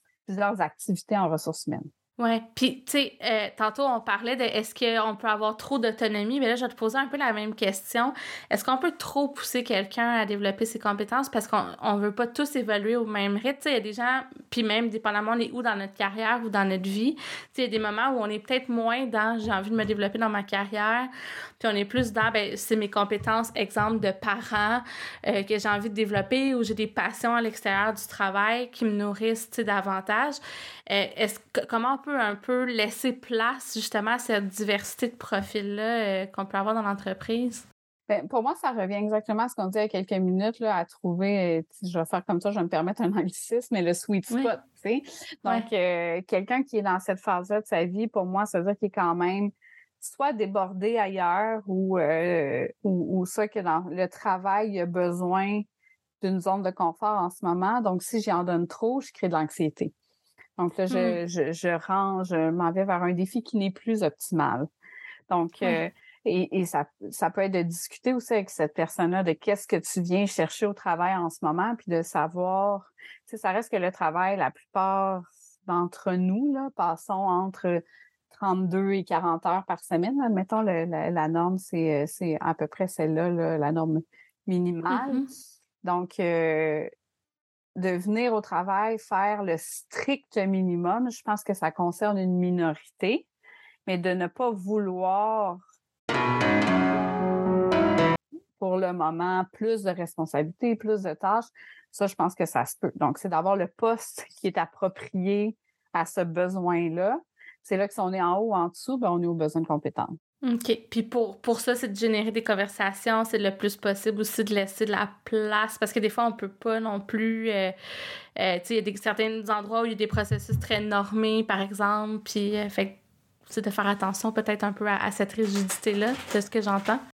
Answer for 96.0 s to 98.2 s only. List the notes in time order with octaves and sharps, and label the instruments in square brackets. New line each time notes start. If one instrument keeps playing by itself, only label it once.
[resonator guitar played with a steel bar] A#2
[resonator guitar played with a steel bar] B2 [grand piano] G#4
[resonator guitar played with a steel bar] G#2 [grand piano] C#4
[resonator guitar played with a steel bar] G#2
[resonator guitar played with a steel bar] F#2 [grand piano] F#3
[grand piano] G#4
F#3
F#3
[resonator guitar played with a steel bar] G#2 [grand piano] E4
[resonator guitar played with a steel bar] E3 [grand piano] B4